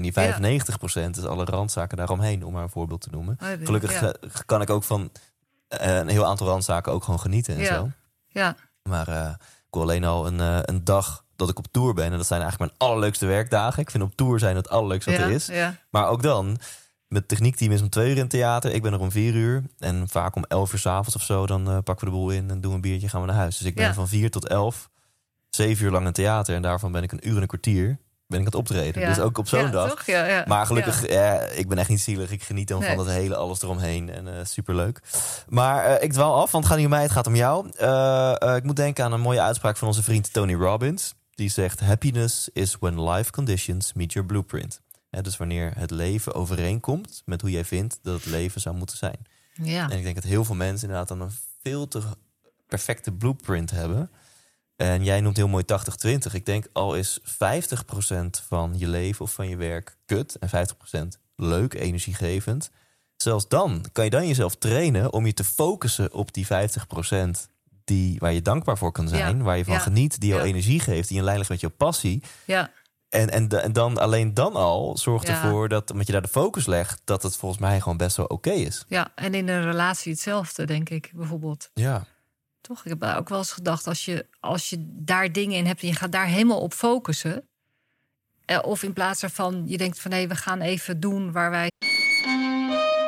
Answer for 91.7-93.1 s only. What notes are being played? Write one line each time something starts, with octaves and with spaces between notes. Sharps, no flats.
C#7
C4
D#5